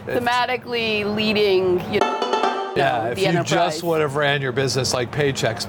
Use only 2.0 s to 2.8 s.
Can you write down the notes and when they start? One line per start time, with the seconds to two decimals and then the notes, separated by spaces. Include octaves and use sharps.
2.01 A4
2.22 B4
2.33 A4
2.43 G4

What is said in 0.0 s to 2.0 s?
thematically leading. You